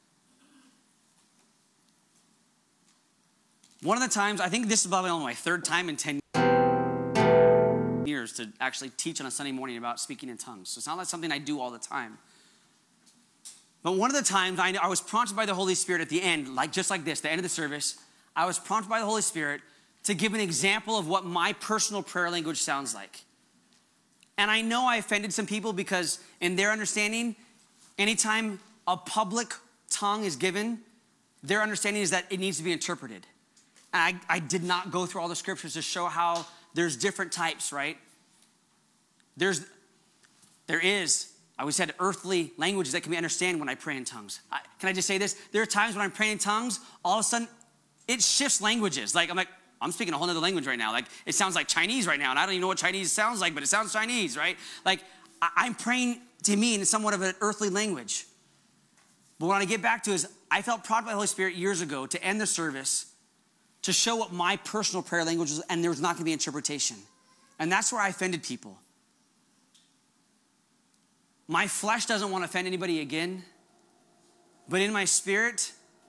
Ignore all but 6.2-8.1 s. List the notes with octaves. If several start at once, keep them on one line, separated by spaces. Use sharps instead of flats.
E2 B2 G3 C4
E2 B2 G3 A3